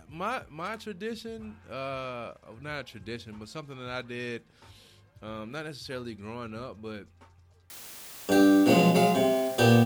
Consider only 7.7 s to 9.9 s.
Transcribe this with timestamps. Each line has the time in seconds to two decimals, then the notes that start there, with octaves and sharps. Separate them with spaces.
8.29 G2 G4
8.66 B2 F3 F#3 G#3 C#4
8.95 F#3 G#3 F5
9.15 C3
9.58 A#2 B3 G4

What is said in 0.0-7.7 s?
My my tradition, uh, not a tradition, but something that I did, um, not necessarily growing up, but